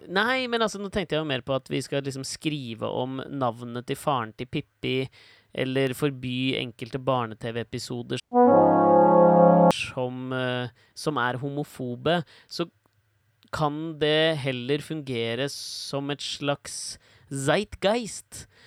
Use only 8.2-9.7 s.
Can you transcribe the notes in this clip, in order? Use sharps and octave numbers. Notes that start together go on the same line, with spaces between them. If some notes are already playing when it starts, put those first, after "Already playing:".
B3
G#2 F3 C#4